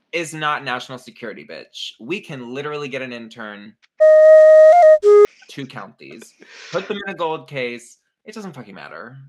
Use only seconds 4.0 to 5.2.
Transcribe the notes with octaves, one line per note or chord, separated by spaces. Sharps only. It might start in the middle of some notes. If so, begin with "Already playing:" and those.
Already playing: D#5
F5
D#5
G#4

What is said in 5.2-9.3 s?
to count these, put them in a gold case. It doesn't fucking matter.